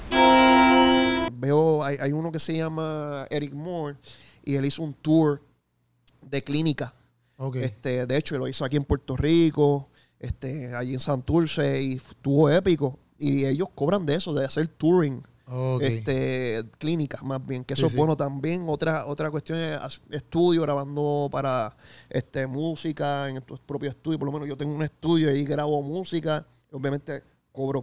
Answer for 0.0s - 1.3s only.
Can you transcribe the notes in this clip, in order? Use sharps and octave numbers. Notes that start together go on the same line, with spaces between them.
C4 E4 F4 A#4 C5 A#5